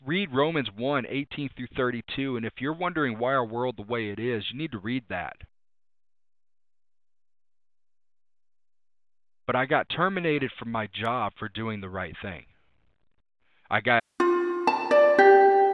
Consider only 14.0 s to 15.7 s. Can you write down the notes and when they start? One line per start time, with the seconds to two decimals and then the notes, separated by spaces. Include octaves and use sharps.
14.20 F4
14.67 A5
14.91 D5
15.18 G4